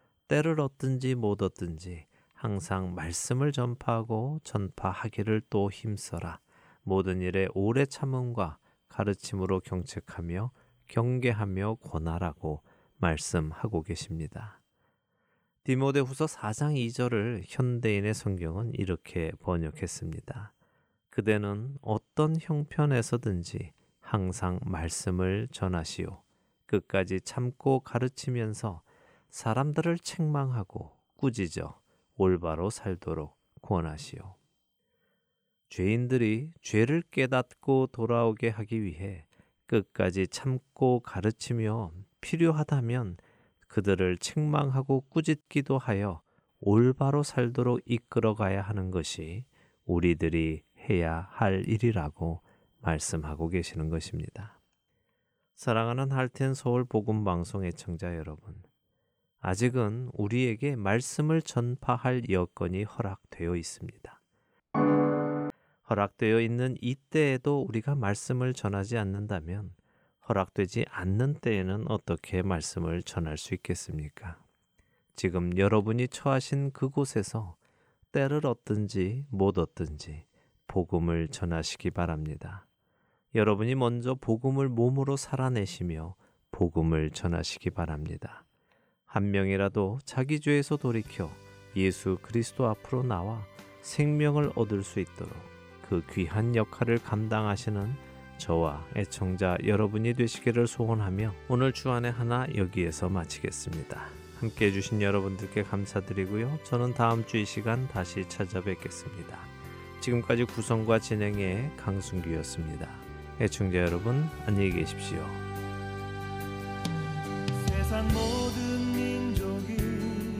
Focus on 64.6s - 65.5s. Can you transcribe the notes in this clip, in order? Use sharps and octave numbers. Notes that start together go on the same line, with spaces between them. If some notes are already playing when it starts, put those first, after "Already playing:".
D3 G#3 B3 D4 C#6